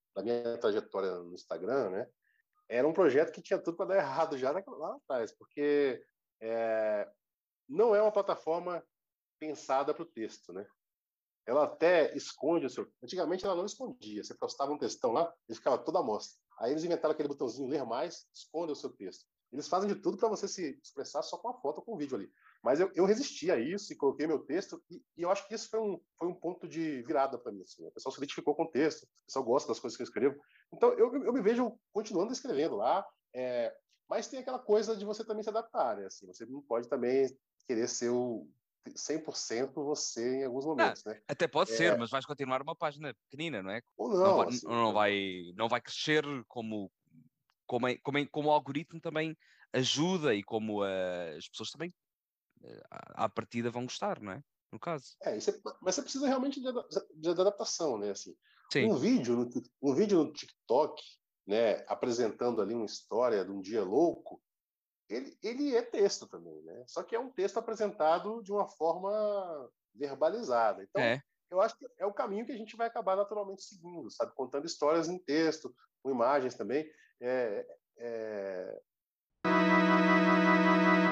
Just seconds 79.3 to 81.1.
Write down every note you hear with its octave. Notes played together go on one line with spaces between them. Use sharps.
F#3 D#4 E4 B4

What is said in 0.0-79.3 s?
da minha trajetória no Instagram, né, era um projeto que tinha tudo para dar errado já lá atrás, porque é, não é uma plataforma pensada para o texto, né? Ela até esconde o seu. Antigamente ela não escondia. Você postava um textão lá, ele ficava toda a mostra. Aí eles inventaram aquele botãozinho ler mais, esconde o seu texto. Eles fazem de tudo para você se expressar só com a foto ou com o vídeo ali. Mas eu, eu resisti a isso e coloquei meu texto, e, e, eu acho que isso foi um, foi um ponto de virada para mim. Assim. O pessoal se identificou com o texto, o pessoal gosta das coisas que eu escrevo. Então eu, eu me vejo continuando escrevendo lá, é, mas tem aquela coisa de você também se adaptar, né? Assim, você não pode também querer ser o 100% você em alguns momentos, né? Até pode é... ser, mas vais continuar uma página pequenina, não é? Ou não. Não vai, assim, não vai, não vai crescer como, como, é, como, é, como o algoritmo também ajuda e como uh, as pessoas também uh, à partida vão gostar, não é? No caso. É, você, mas você precisa realmente de, de, adaptação, né? Assim, Sim. Um vídeo, no, um vídeo no TikTok, né, apresentando ali uma história de um dia louco, ele, ele é texto também, né? Só que é um texto apresentado de uma forma verbalizada. Então, é. eu acho que é o caminho que a gente vai acabar naturalmente seguindo, sabe? Contando histórias em texto, com imagens também. É, é...